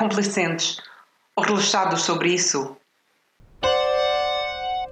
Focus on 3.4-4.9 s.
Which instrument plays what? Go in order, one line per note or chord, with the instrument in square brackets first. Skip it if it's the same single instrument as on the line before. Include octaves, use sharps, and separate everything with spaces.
[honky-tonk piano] C5 [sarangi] D5 [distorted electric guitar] F#5